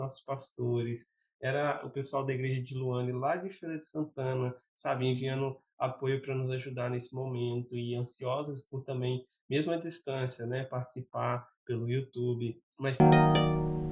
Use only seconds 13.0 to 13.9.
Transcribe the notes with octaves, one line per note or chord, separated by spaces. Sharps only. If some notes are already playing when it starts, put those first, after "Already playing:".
Already playing: D#3 F#3 A#3
D#5
D5